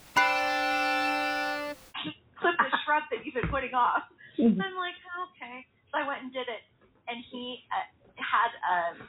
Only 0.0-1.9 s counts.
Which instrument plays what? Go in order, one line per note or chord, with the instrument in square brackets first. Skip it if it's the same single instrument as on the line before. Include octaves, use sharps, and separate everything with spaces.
[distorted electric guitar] D4 [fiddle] C5 E6 [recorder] G5 [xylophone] B5 F#6 C7